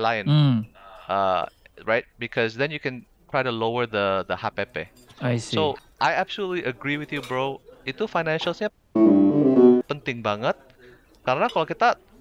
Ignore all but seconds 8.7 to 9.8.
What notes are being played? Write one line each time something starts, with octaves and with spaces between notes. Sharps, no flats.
A2
G2
D3
C3
B2